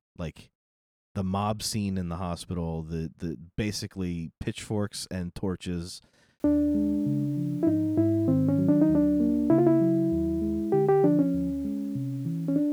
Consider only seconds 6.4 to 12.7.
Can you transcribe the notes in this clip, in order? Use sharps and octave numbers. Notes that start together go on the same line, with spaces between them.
D#2 D4
G#3
C#3
F3
E4
G#2 D#4
G#2 E4
D#3 C4
C#4
F#3
D4
D#4
D2
D4
A#3
C#3 E4
F4
E4
F#3
D#2
G#3
D3 G4
G4
F3 D4
C#4
D2
G#3
C3
E3
C#4
D4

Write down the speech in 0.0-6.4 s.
Like the mob scene in the hospital, the the basically pitchforks and torches.